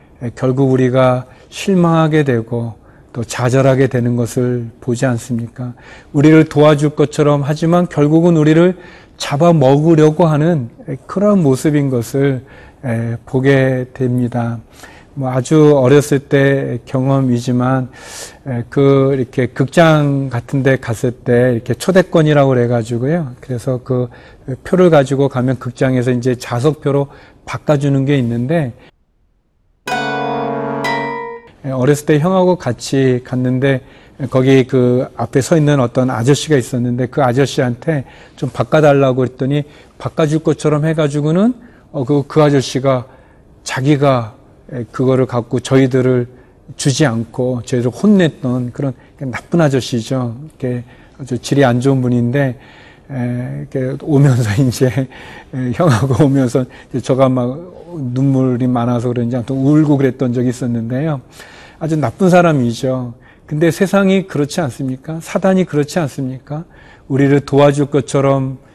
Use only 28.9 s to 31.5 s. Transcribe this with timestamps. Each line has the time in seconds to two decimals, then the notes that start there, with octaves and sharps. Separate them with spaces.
29.87 C#3 A3 A#3 B4 F#5
30.84 A#4 B5